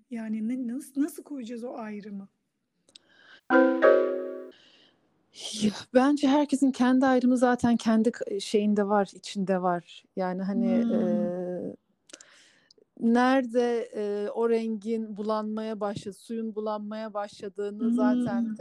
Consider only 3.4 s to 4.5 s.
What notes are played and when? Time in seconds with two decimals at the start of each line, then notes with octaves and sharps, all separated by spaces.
3.50 C4 E4 B4 C5
3.82 F#4 G#4 A#4 C5 C#5 D#5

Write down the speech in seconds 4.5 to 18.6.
Ya, bence herkesin kendi ayrımı zaten kendi şeyinde var, içinde var. Yani hani hmm. e, nerede e, o rengin bulanmaya başladı, suyun bulanmaya başladığını zaten Hmm.